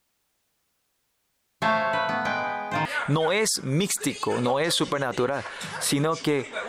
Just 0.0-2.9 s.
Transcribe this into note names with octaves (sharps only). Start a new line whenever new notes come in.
A3 C5 C#5 F5
B4
B3
G#3 B4 G5
D#3 F4 C5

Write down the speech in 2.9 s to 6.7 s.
No es místico, no es supernatural sino que